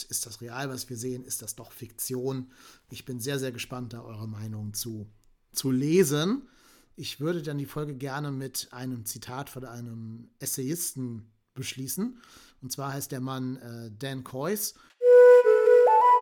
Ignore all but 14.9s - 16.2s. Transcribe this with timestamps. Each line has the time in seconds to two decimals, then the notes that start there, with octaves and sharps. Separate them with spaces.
15.02 B4
15.45 A4
15.67 B4
15.87 A5
16.01 B5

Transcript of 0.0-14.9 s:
Ist das real, was wir sehen? Ist das doch Fiktion? Ich bin sehr, sehr gespannt, da eure Meinung zu, zu lesen. Ich würde dann die Folge gerne mit einem Zitat von einem Essayisten beschließen. Und zwar heißt der Mann äh, Dan Coyce